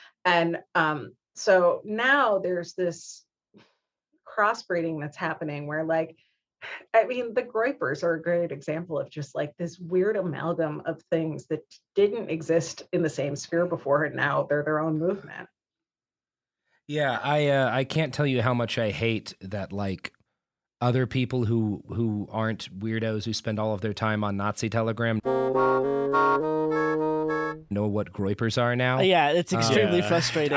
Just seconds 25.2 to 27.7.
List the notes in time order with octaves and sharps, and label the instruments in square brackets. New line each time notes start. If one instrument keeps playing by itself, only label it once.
[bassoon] C3 [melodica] A#3
[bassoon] C3 [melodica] D#4 F#4 A#4
[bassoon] C#3 [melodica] A#3
[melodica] D#4 F#4 A#4
[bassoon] D#3 [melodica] D#4
[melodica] A4 C#5
D#4
A4 C#5